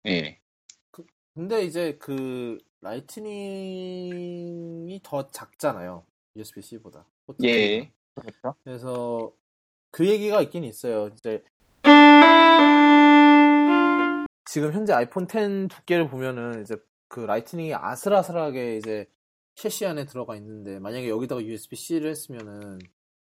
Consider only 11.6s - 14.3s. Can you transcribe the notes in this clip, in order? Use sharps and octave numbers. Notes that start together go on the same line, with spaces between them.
D4
E4
D4
F4